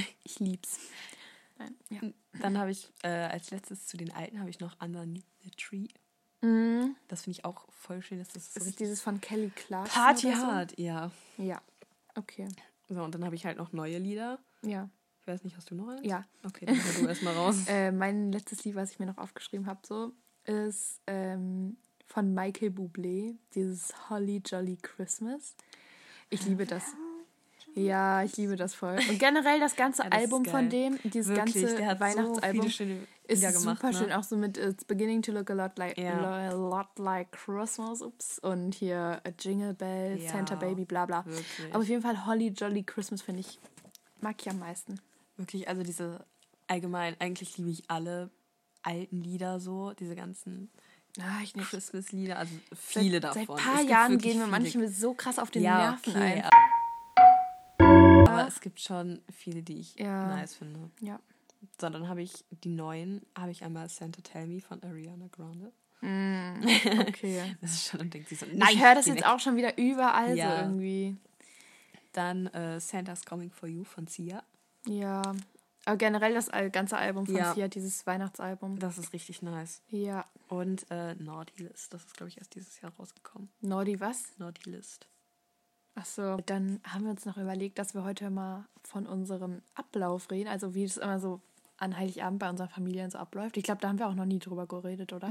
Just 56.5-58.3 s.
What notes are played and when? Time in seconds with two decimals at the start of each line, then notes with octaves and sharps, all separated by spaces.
56.52 A#5
57.17 F#5
57.80 F#2 E4 C#5 B5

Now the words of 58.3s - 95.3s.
aber es gibt schon viele, die ich Ja. nice finde. ja. So, dann habe ich die neuen, habe ich einmal Santa Tell Me von Ariana Grande. Okay. Das ist schon und denkt sich so, nein, ich höre das jetzt weg. auch schon wieder überall Ja. so irgendwie. Dann äh, Santa's Coming for You von Sia. Ja. Aber generell das ganze Album von Ja. Sia, dieses Weihnachtsalbum. Das ist richtig nice. Ja. Und äh, Naughty List, das ist, glaube ich, erst dieses Jahr rausgekommen. Nordi was? Naughty List. Achso. Dann haben wir uns noch überlegt, dass wir heute mal von unserem Ablauf reden. Also wie es immer so an Heiligabend bei unseren Familien so abläuft. Ich glaube, da haben wir auch noch nie drüber geredet, oder?